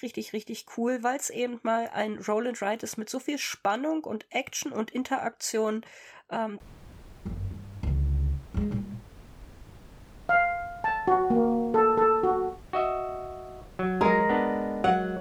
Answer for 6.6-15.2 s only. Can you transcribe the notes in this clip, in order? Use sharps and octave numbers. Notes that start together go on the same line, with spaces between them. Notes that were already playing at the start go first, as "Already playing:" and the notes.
G1 F#2
G2
C#2 D3
F#3 G#3
A#2 G3
F5
A5
F#4
A#3
A4
A4
F#4
F#4 D#5 E5
F#3
G#3 A#4
B3 D4
F#3 F#5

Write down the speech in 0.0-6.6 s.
richtig, richtig cool, weil es eben mal ein Roll and Ride ist mit so viel Spannung und Action und Interaktion, ähm,